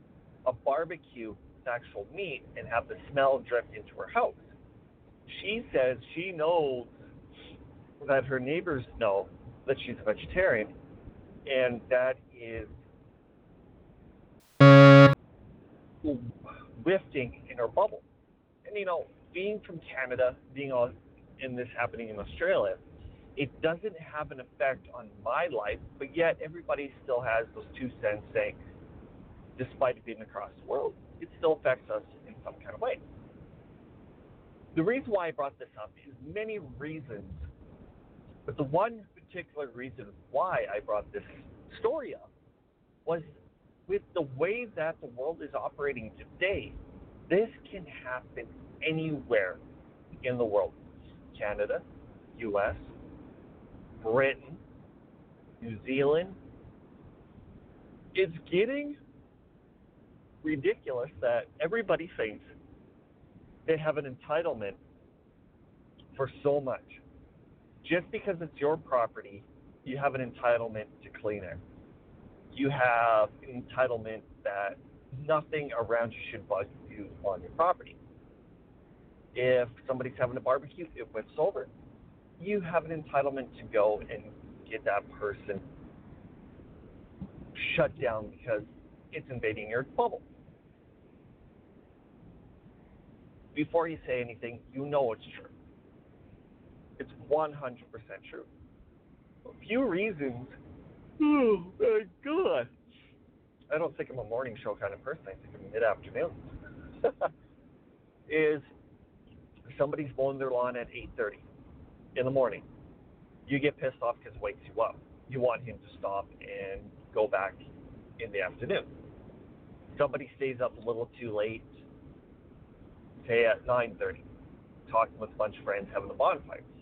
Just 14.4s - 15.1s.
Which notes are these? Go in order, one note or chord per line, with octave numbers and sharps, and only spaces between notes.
C#3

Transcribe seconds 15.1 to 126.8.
lifting in her bubble. And you know, being from Canada, being all in this happening in Australia, it doesn't have an effect on my life, but yet everybody still has those two cents saying, despite it being across the world, it still affects us in some kind of way. The reason why I brought this up is many reasons, but the one particular reason why I brought this story up was with the way that the world is operating today, this can happen anywhere in the world Canada, US, Britain, New Zealand. It's getting ridiculous that everybody thinks they have an entitlement for so much. Just because it's your property, you have an entitlement to clean it. You have an entitlement that nothing around you should bug you on your property. If somebody's having a barbecue, it whips over, you have an entitlement to go and get that person shut down because it's invading your bubble. Before you say anything, you know it's true. It's 100% true. A few reasons. Oh my god. I don't think I'm a morning show kind of person. I think I'm mid afternoon. is somebody's mowing their lawn at 8:30 in the morning. You get pissed off because it wakes you up. You want him to stop and go back in the afternoon. Somebody stays up a little too late. say at 9:30, talking with a bunch of friends, having a bonfire.